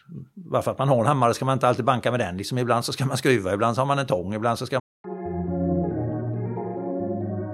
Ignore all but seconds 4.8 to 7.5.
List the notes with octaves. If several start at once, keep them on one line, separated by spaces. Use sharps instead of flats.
F#3 F4 G#4
F2
F2 C#4 F4
D#3
G#4
A#2 D#4 F#4
A#2
F#3 G#4
A#4
F#3 F4 G#4
F#3 C#4 F4
G#2
F#3 D#4 F#4